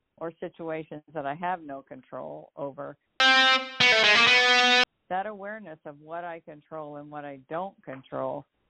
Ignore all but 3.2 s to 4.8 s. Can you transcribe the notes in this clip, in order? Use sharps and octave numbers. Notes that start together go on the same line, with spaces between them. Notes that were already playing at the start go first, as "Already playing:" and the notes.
Already playing: C4
B3
A3
G#3
A#3
B3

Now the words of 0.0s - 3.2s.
or situations that I have no control over,